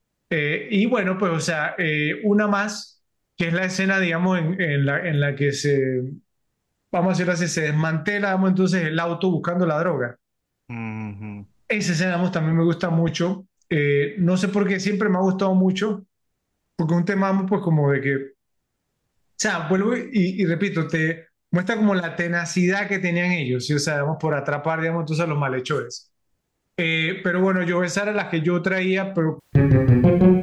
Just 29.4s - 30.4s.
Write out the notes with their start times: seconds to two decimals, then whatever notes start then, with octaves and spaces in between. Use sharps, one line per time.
29.55 C#3
29.71 C3
29.88 B2
30.04 F3
30.21 F#3